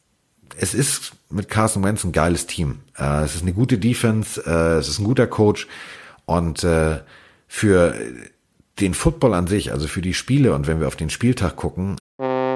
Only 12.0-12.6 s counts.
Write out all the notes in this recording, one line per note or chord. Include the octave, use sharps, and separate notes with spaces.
C3